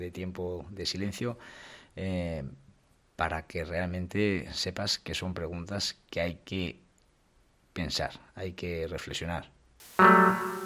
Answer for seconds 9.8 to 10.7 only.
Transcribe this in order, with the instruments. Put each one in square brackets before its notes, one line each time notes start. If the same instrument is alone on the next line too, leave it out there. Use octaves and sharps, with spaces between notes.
[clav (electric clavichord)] F#3
G3
A3